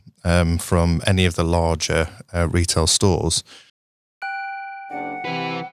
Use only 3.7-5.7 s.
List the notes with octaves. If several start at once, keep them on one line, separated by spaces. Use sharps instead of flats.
G5 F#6 D7
F#1 D4 F#5
C3 E3 B4